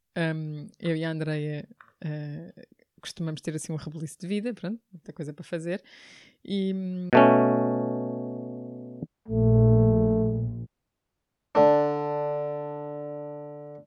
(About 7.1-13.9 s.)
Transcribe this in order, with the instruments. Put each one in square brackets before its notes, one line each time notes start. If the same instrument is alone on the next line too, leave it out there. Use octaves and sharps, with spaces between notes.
[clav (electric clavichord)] B2 A3 C#4
[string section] A#1 [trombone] A3
[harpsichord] D3 D4